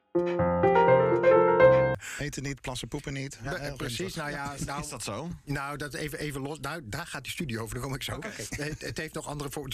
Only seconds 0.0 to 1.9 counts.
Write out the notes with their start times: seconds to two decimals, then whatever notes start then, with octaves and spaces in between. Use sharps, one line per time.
0.15 F3
0.39 F2
0.63 F2 G4
0.75 A#4
0.87 C3 C5
1.00 A4
1.11 F3 A#4
1.23 C5
1.31 A4
1.36 F3 A#4
1.48 A#4
1.60 C2 C5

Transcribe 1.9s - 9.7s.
Eten niet, plassen, poepen niet. heel precies, nou ja... Nou, Is dat zo? nou, dat even, even los. Nou, daar gaat die studie over, daar kom ik zo. Het, het heeft nog andere voordelen.